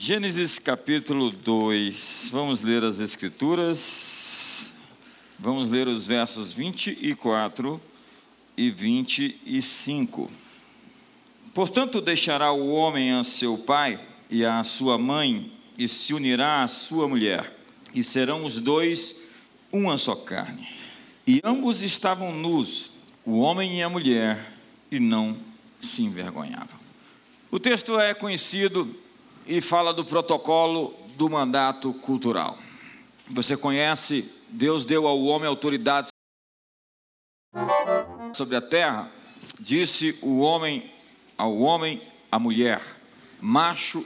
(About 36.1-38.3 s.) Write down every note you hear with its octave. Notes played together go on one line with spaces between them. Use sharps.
B2 G#3 F4
C5 D5 G5 A5 B5 C#6
F#3 A3 D5 E5
F2
A#3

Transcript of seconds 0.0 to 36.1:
Gênesis capítulo 2, vamos ler as Escrituras, vamos ler os versos 24 e 25. Portanto, deixará o homem a seu pai e a sua mãe, e se unirá à sua mulher, e serão os dois uma só carne. E ambos estavam nus, o homem e a mulher, e não se envergonhavam. O texto é conhecido e fala do protocolo do mandato cultural. Você conhece, Deus deu ao homem autoridade